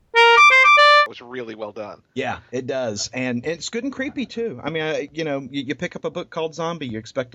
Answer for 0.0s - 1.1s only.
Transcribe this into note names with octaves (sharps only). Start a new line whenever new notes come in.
A#4
D6
C5
D6
D5